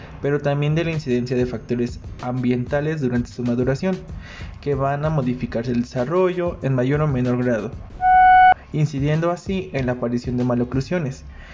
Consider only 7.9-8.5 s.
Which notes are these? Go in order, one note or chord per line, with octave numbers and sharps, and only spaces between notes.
F#5